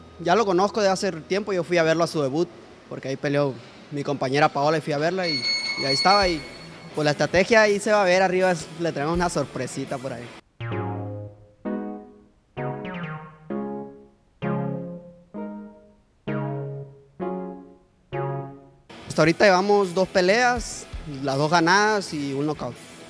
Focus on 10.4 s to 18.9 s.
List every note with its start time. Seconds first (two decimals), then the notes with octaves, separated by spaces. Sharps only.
10.60 A#2
10.71 G#2 F#3 C#4 F4 G#4
11.65 G#3 B3 D#4 F#4
12.57 C#3 G#3 B3 D#4 F#4
12.85 F#3
12.94 F3
13.03 D#3
13.50 C#3 G#3 C#4 F4
14.42 C#3 F3 G#3 C#4 F4
15.34 G#3 D#4 A#4
16.27 C#3 G#3 D#4 A#4
17.20 F#3 C#4 F4 G#4
18.12 C#3 F#3 C#4 F4 G#4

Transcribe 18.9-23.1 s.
Hasta ahorita llevamos dos peleas, las dos ganadas y un knockout